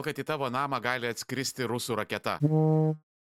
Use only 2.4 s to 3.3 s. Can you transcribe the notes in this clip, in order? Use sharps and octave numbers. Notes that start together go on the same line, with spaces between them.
D3
D#3